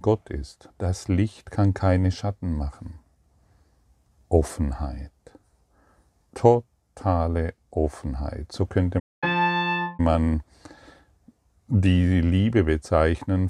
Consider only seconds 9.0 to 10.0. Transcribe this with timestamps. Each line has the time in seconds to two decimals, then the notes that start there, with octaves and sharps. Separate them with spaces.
9.23 F3 A5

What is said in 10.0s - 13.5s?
man die Liebe bezeichnen,